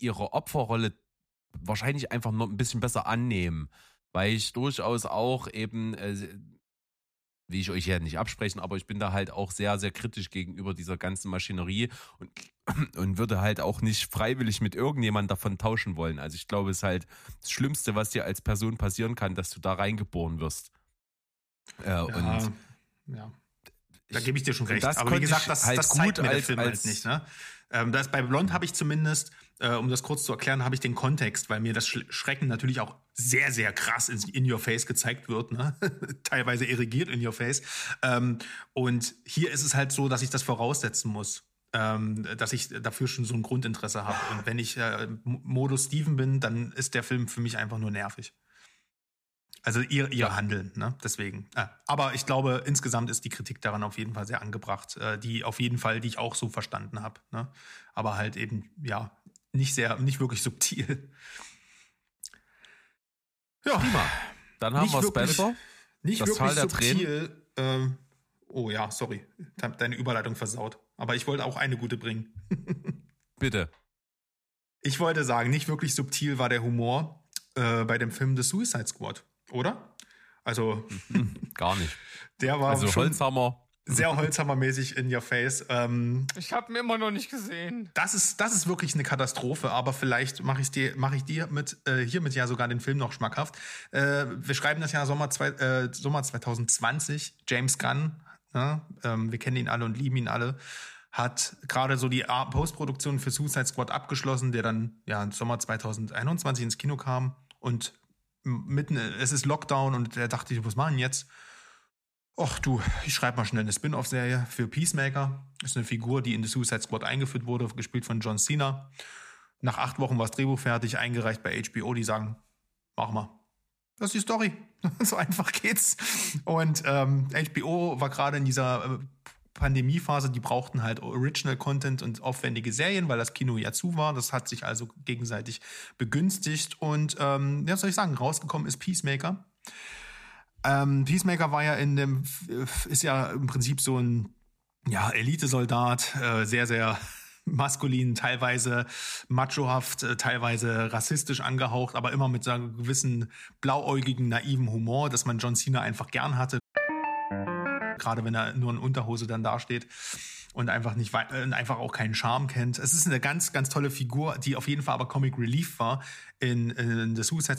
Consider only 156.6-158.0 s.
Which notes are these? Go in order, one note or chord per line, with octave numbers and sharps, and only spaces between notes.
D5
D#4
A5
G2
F3
C#4
A3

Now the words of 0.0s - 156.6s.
ihre Opferrolle wahrscheinlich einfach noch ein bisschen besser annehmen, weil ich durchaus auch eben äh, will ich euch ja nicht absprechen, aber ich bin da halt auch sehr, sehr kritisch gegenüber dieser ganzen Maschinerie und, und würde halt auch nicht freiwillig mit irgendjemand davon tauschen wollen. Also ich glaube, es ist halt das Schlimmste, was dir als Person passieren kann, dass du da reingeboren wirst. Äh, ja, und ja. Da gebe ich dir schon recht. Aber wie gesagt, das, halt das zeigt mir der Film halt als, halt nicht. Ne? Ähm, das, bei Blond habe ich zumindest, äh, um das kurz zu erklären, habe ich den Kontext, weil mir das Schrecken natürlich auch sehr, sehr krass in, in your face gezeigt wird. Ne? Teilweise irrigiert in your face. Ähm, und hier ist es halt so, dass ich das voraussetzen muss. Ähm, dass ich dafür schon so ein Grundinteresse habe. Und wenn ich äh, Modus Steven bin, dann ist der Film für mich einfach nur nervig. Also ihr, ihr ja. Handeln, ne? Deswegen. Äh, aber ich glaube, insgesamt ist die Kritik daran auf jeden Fall sehr angebracht. Äh, die auf jeden Fall, die ich auch so verstanden habe. Ne? Aber halt eben, ja, nicht sehr, nicht wirklich subtil. Ja. Prima. Dann haben wir Spencer. Nicht das wirklich der subtil. Ähm, oh ja, sorry. Deine Überleitung versaut. Aber ich wollte auch eine gute bringen. Bitte. Ich wollte sagen, nicht wirklich subtil war der Humor äh, bei dem Film The Suicide Squad oder? Also gar nicht. Der war also schon Holzhammer. Sehr Holzhammermäßig in your face. Ähm, ich habe ihn immer noch nicht gesehen. Das ist das ist wirklich eine Katastrophe. Aber vielleicht mache ich dir mache ich dir mit äh, hiermit ja sogar den Film noch schmackhaft. Äh, wir schreiben das Jahr Sommer zwei, äh, Sommer 2020. James Gunn, ne? ähm, wir kennen ihn alle und lieben ihn alle hat gerade so die Postproduktion für Suicide Squad abgeschlossen, der dann ja im Sommer 2021 ins Kino kam und mitten, es ist Lockdown und er dachte ich, was machen jetzt? Ach du, ich schreibe mal schnell eine Spin-off-Serie für Peacemaker. Ist eine Figur, die in The Suicide Squad eingeführt wurde, gespielt von John Cena. Nach acht Wochen war das Drehbuch fertig, eingereicht bei HBO. Die sagen, mach mal. Das ist die Story. so einfach geht's. Und ähm, HBO war gerade in dieser äh, Pandemiephase, die brauchten halt Original Content und aufwendige Serien, weil das Kino ja zu war. Das hat sich also gegenseitig begünstigt. Und ähm, ja, soll ich sagen, rausgekommen ist Peacemaker. Ähm, Peacemaker war ja in dem, ist ja im Prinzip so ein ja, Elitesoldat, äh, sehr, sehr maskulin, teilweise machohaft, äh, teilweise rassistisch angehaucht, aber immer mit so einem gewissen blauäugigen, naiven Humor, dass man John Cena einfach gern hatte,